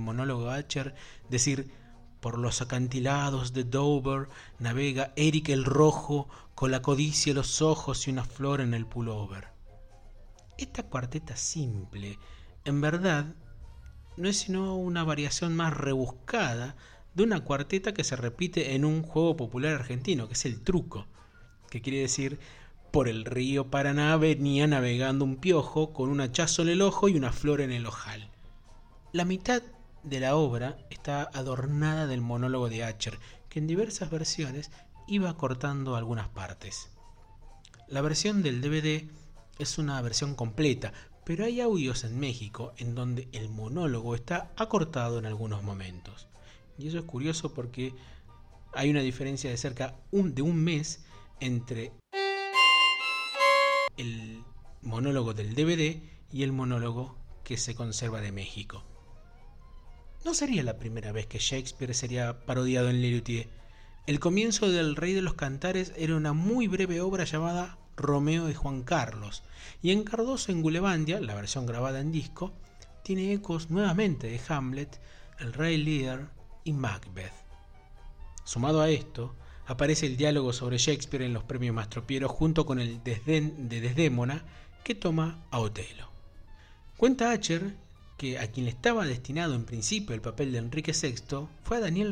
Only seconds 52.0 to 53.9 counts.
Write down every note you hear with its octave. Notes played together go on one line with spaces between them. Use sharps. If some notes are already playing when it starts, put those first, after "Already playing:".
G4
C6 F7
E6
C#5 C6